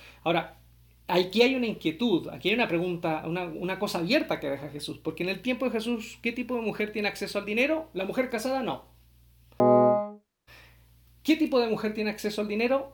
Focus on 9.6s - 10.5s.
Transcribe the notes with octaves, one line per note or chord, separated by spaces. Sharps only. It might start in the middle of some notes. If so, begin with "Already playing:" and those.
Already playing: B2 G#3